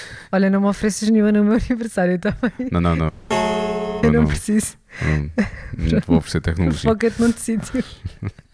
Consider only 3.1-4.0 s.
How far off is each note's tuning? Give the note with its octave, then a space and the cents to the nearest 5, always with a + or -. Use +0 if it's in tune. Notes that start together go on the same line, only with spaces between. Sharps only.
F#3 -20 A3 -35 G#4 +0